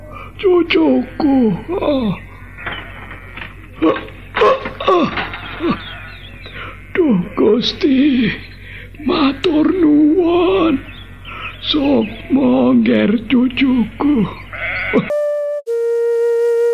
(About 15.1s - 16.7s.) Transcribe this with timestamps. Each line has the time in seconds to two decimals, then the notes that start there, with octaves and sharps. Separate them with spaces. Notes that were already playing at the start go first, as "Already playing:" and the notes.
Already playing: D5
15.67 A#4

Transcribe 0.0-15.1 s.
cucuku. Ah. Ah. Duh Gusti, matur nuwun. Sukmo nger cucuku.